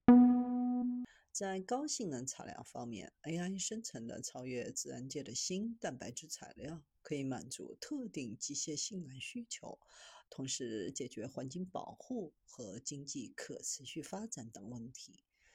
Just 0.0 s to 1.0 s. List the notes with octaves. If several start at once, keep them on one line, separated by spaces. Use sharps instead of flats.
B3